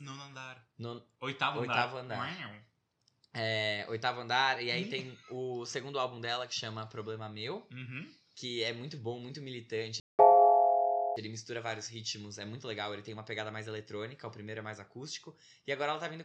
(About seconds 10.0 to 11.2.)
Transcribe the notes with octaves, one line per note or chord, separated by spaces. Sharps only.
G#4 C5 E5 F5 G#5 A5